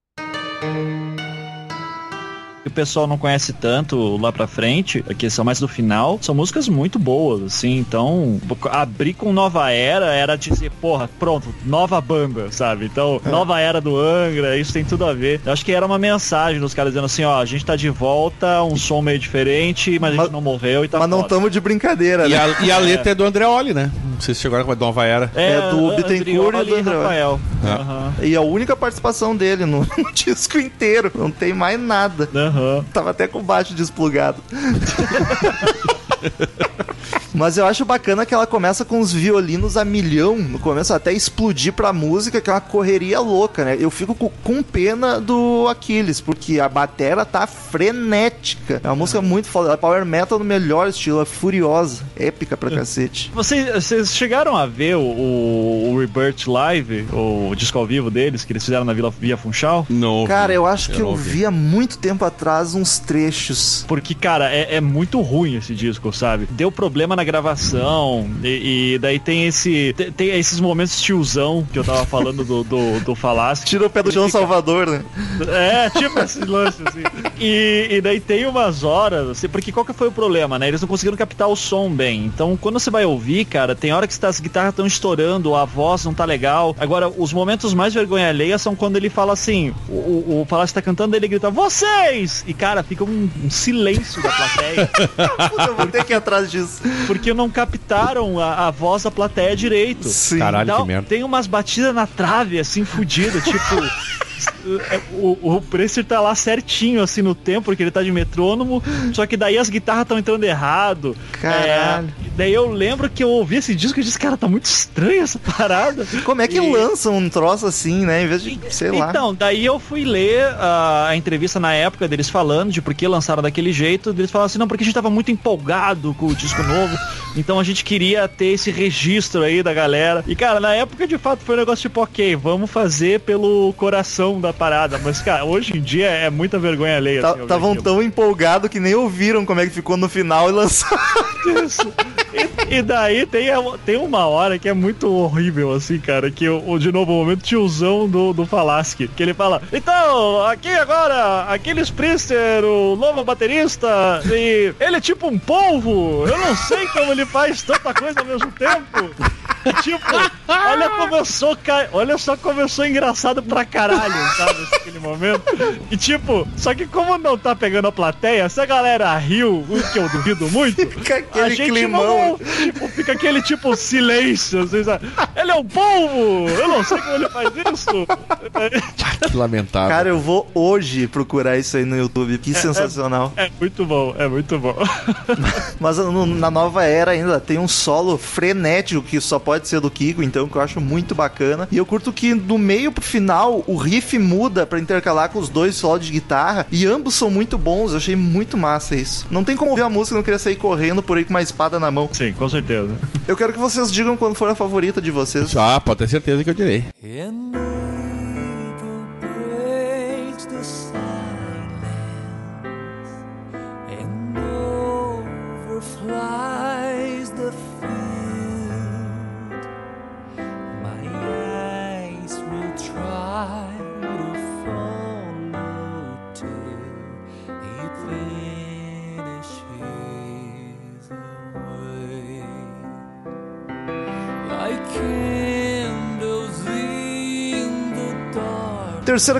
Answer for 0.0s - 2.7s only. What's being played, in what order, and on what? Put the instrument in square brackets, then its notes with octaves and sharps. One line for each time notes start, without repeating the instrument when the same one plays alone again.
[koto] D#4
D5
D#3
F#5
E4
G4